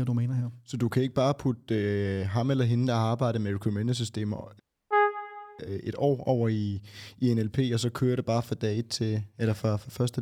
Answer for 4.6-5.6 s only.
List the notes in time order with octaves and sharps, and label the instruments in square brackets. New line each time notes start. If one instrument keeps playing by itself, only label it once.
[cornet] G#4